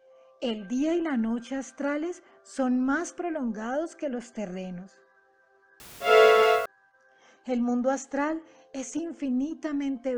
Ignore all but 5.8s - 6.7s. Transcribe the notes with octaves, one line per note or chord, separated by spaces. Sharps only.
A4 B4 C#5 E5 F5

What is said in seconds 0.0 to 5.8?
El día y la noche astrales son más prolongados que los terrenos.